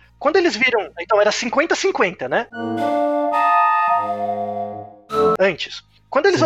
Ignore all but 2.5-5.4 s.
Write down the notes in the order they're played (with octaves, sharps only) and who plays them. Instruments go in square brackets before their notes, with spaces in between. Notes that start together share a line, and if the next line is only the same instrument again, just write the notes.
[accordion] A2 A#3 F#6
[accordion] D4 [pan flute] F5
[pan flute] F5 [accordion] A5 A#5 D#6
[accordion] G#2
[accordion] F2 D3 A3 [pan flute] E6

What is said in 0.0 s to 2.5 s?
Quando eles viram, então era 50-50, né?